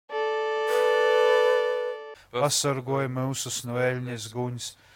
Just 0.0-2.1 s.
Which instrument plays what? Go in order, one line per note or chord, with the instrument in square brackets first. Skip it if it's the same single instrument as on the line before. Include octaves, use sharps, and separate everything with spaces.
[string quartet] A4 D5
[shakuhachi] B4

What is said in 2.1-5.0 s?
pasargoja mūsus no eļņas guņas